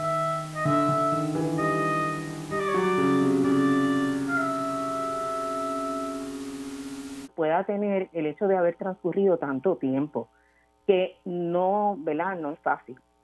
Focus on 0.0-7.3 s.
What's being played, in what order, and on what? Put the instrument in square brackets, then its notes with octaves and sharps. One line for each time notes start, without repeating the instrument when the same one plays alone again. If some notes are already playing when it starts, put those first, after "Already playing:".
Already playing: [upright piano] D#3 [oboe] E5
[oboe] D#5
[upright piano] D3 [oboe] E5
[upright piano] D3
D#3
E3
[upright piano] G3 [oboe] D#5
[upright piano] G3 [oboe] D#5
[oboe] D5
C#5
[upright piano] F#3 [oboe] D5
[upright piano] C#3
C3
[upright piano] C#3 [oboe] D5
[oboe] F5
E5